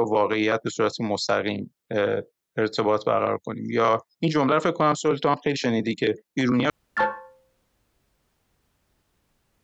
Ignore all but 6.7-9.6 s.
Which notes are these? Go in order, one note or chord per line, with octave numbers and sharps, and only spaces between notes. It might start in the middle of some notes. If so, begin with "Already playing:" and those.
C5 A5 C#6 F6 A6